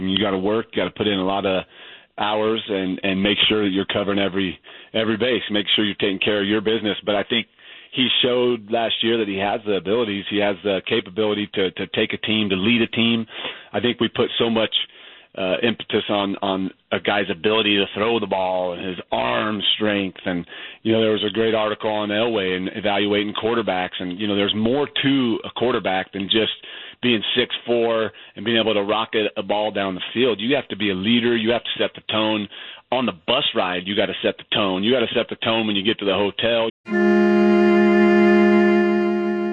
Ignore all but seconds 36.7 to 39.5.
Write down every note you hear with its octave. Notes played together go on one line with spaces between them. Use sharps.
G#3 F4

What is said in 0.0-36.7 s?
I mean, you got to work, got to put in a lot of hours and and make sure that you're covering every every base, make sure you're taking care of your business. But I think he showed last year that he has the abilities, he has the capability to to take a team, to lead a team. I think we put so much uh, impetus on on a guy's ability to throw the ball and his arm strength and you know there was a great article on Elway and evaluating quarterbacks and you know there's more to a quarterback than just being six four and being able to rocket a ball down the field. You have to be a leader. You have to set the tone on the bus ride. You got to set the tone. You got to set the tone when you get to the hotel.